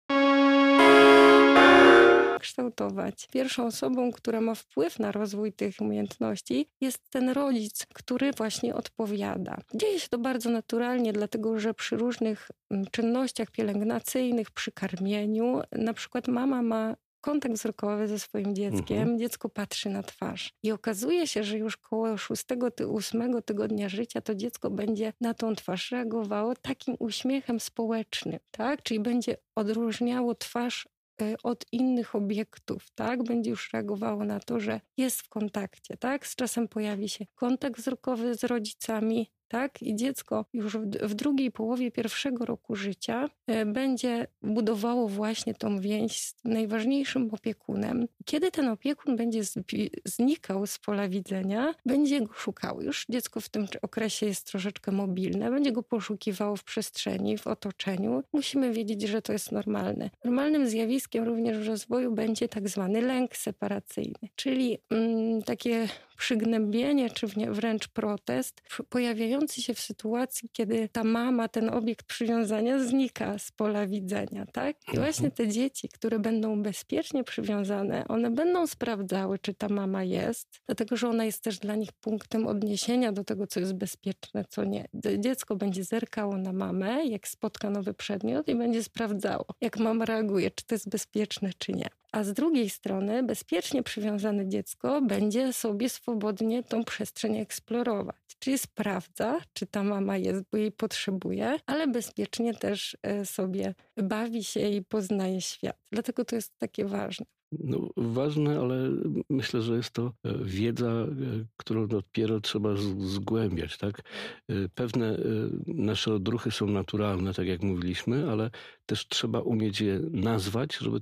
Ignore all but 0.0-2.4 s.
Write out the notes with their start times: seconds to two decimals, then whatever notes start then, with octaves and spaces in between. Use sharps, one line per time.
0.10 C#4
0.79 E4 F4 G#4
1.55 D#2 A#2 F4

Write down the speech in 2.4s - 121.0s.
kształtować. Pierwszą osobą, która ma wpływ na rozwój tych umiejętności jest ten rodzic, który właśnie odpowiada. Dzieje się to bardzo naturalnie, dlatego że przy różnych mm, czynnościach pielęgnacyjnych, przy karmieniu, na przykład mama ma kontakt wzrokowy ze swoim dzieckiem, mhm. dziecko patrzy na twarz. I okazuje się, że już koło szóstego, ósmego tygodnia życia to dziecko będzie na tą twarz reagowało takim uśmiechem społecznym, tak? Czyli będzie odróżniało twarz e, od innych obiektów, tak? Będzie już reagowało na to, że jest w kontakcie, tak? Z czasem pojawi się kontakt wzrokowy z rodzicami, tak? I dziecko już w, drugiej połowie pierwszego roku życia e, będzie budowało właśnie tą więź z najważniejszym opiekunem. Kiedy ten opiekun będzie znikał z pola widzenia, będzie go szukał. Już dziecko w tym okresie jest troszeczkę mobilne, będzie go poszukiwało w przestrzeni, w otoczeniu. Musimy wiedzieć, że to jest normalne. Normalnym zjawiskiem również w rozwoju będzie tak zwany lęk separacyjny, czyli mm, takie przygnębienie, czy wręcz protest pojawiający się w sytuacji, kiedy ta mama, ten obiekt przywiązania znika z pola widzenia, tak? I mhm. właśnie te dzieci, które będą bezpiecznie przywiązane, one będą sprawdzały, czy ta mama jest, dlatego że ona jest też dla nich punktem odniesienia do tego, co jest bezpieczne, co nie. Dziecko będzie zerkało na mamę, jak spotka nowy przedmiot i będzie sprawdzało, jak mama reaguje, czy to jest bezpieczne, czy nie a z drugiej strony bezpiecznie przywiązane dziecko będzie sobie swobodnie tą przestrzeń eksplorować. Czyli sprawdza, czy ta mama jest, bo jej potrzebuje, ale bezpiecznie też e, sobie bawi się i poznaje świat. Dlatego to jest takie ważne. No, ważne, ale myślę, że jest to e, wiedza, e, którą dopiero trzeba zgłębiać. Tak? E, pewne nasze odruchy są naturalne, tak jak mówiliśmy, ale też trzeba umieć je nazwać, żeby